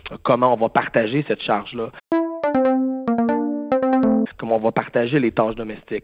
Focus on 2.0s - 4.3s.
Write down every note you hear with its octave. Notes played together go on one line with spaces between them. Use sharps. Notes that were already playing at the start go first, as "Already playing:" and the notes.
E4
D4
C4
C4
A#3
A#3
D4
C4
C4
C4
A3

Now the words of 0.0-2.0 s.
Comment on va partager cette charge-là?